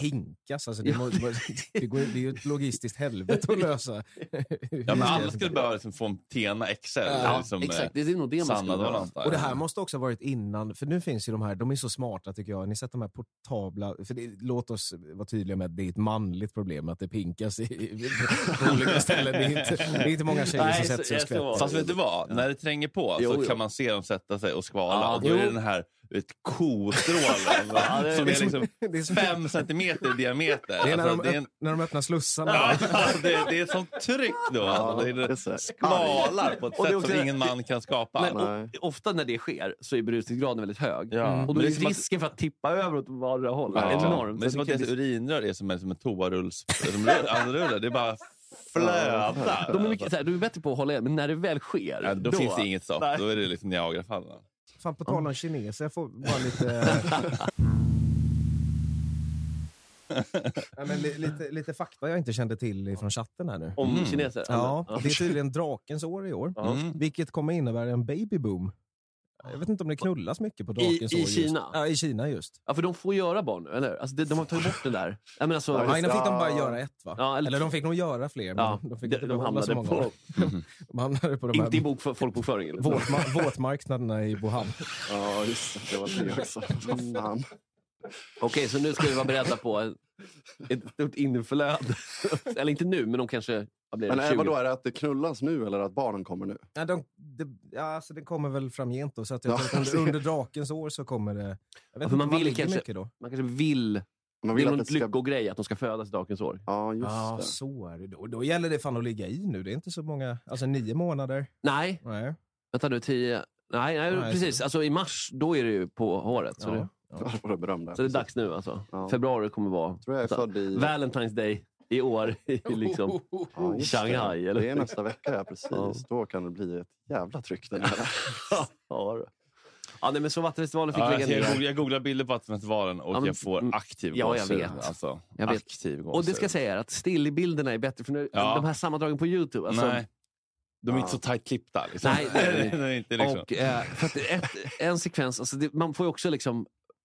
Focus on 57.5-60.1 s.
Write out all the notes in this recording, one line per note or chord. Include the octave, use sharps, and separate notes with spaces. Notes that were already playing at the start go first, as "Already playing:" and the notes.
D#2 A2 C3